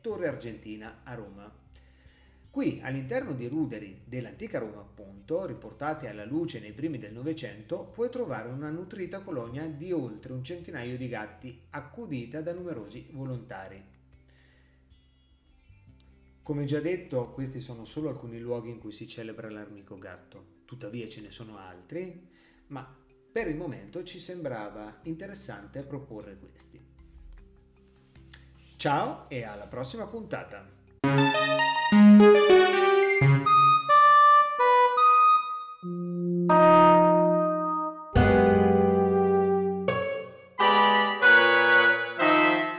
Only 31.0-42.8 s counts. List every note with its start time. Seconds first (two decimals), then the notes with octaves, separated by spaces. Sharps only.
31.04 C#3
31.18 A5
31.34 D#5
31.59 A#5
31.76 A#5
31.92 G#3
32.20 G#4
32.35 D5
32.50 F#4
32.73 G4
33.03 C7
33.21 C#3
33.46 D#6
33.89 D5
34.59 B4
34.97 D#6
35.84 F3
36.49 D#4
38.15 F#2 F#3 G#3 B3 G4
39.88 C#5
40.59 G#3 B3 G4 D5 B5
41.21 A#2 B4 C#5
42.19 D#3 F3 C5 E5